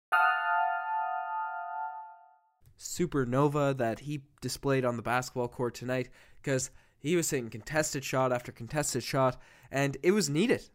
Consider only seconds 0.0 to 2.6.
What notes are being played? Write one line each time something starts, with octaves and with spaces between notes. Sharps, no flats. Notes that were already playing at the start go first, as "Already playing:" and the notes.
F5 F#5 A5 D#6 F6